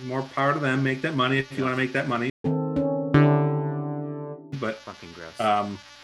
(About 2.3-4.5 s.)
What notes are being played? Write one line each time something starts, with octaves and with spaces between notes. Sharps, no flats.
D#3 C4 A4
C#4
D3 D4 E4 G4